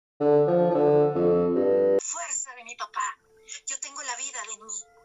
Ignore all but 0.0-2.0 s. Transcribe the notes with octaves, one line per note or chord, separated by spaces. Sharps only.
D3
F3
F3
D3
F2
G2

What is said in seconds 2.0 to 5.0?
fuerza de mi papá. Yo tengo la vida de mí.